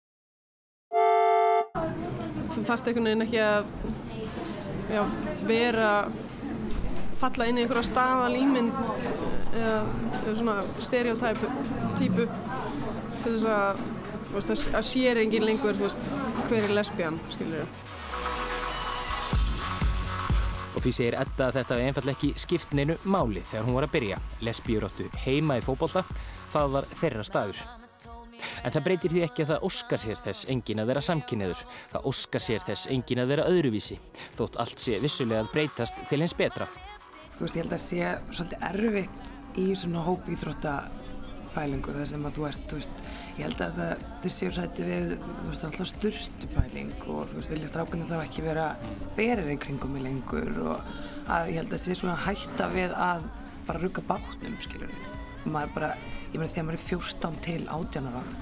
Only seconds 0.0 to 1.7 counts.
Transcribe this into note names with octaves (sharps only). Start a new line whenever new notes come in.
G4 A4 F5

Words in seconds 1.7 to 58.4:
þú þarft einhvern veginn ekki að já, vera falla inn í einhverja staðal ímynd eða, eða svona stereotypu típu til þess að, veist, að sér engin lengur veist, hver er lesbían, skiljur Og Og því segir Edda að þetta hefði einfallega ekki skipt neinu máli þegar hún var að byrja. Lesbíuróttu heima í fókbólta, það var þeirra staður. En það breytir því ekki að það óskar sér þess engin að vera samkynniður. Það óskar sér þess engin að vera öðruvísi, þótt allt sé vissulega að breytast til eins betra. Þú veist, ég held að sé svolítið erfitt í svona hópíþróttapælingu þar sem að þú ert, þú veist, ég held að það, þið séu sæti við, þú veist, alltaf styrstupæling og þú veist, vilja strákunni þá ekki vera berir í kringum í lengur og að ég held að sé svona hætta við að bara rugga bátnum, skilur við. Maður bara, ég meina þegar maður er 14 til 18 ára,